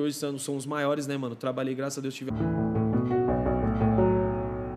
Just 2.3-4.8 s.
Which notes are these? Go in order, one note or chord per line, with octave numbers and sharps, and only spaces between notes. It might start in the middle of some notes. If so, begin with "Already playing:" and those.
Already playing: D2 A2
E3
A2
A2
B2
F#4
B1
B1
A2
A2
F#3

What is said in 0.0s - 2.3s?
hoje são, são os maiores, né, mano? Trabalhei, graças a Deus, tive